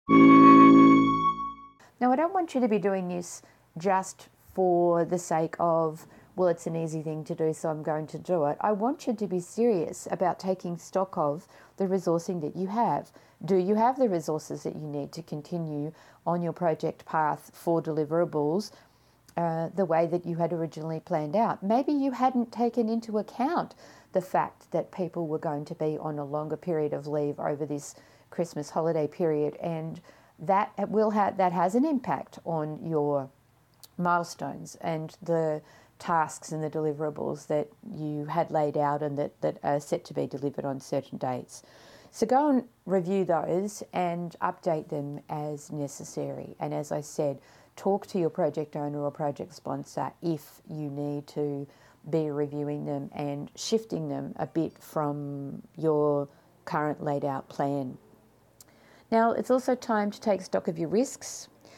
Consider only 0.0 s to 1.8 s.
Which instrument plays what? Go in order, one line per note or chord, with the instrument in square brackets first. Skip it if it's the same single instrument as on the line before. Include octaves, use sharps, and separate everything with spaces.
[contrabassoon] A1 [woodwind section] C#6